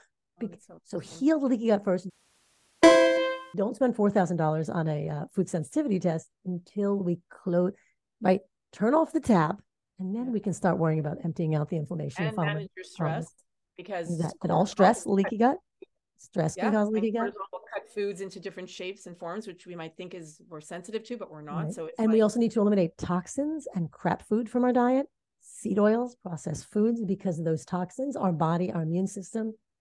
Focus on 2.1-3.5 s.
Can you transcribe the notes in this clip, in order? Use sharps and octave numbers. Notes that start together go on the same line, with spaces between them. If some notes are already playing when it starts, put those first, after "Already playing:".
E4 C5